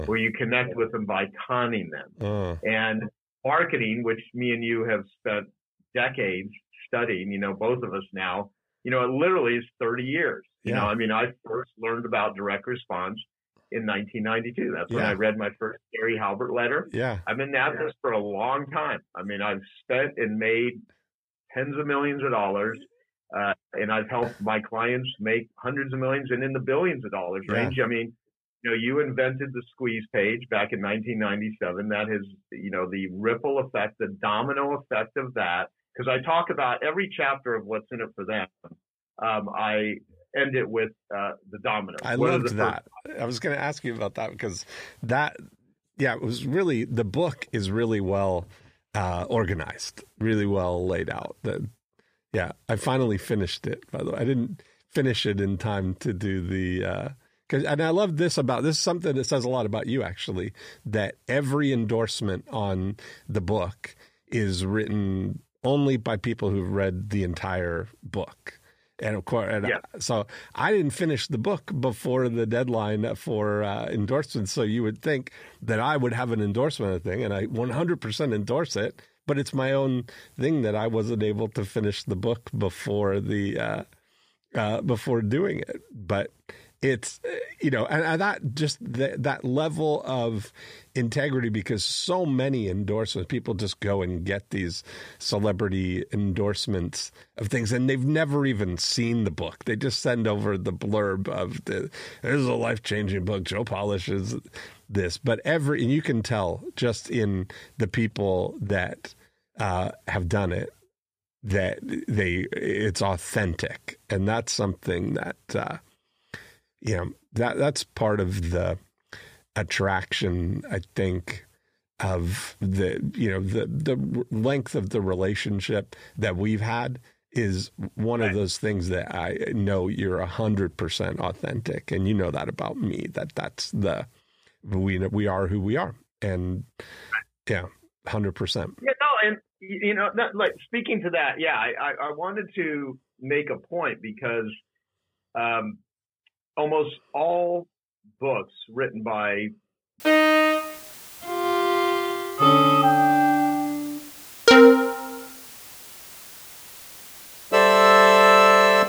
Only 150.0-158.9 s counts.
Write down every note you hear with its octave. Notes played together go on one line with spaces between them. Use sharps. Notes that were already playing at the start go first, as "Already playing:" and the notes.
D#4
F4 G4
D3 C#4 A4 D#6
D4 G5
C4 A#4
G3 A4 C5 D5 E5 E6